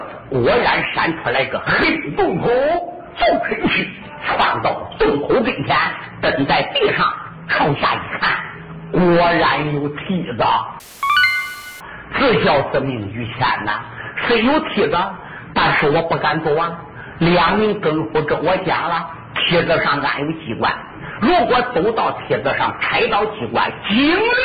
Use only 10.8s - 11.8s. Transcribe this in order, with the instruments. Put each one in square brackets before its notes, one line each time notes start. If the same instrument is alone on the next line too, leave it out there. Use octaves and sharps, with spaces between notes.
[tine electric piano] C#6
D6
F#6
C7